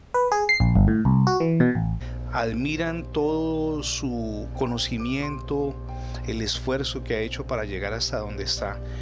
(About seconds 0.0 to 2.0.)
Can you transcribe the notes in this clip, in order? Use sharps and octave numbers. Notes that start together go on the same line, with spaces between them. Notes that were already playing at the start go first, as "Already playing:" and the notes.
B4
G#4
C7
A#1
G1
A2
C2
F#4
E3
B2
A1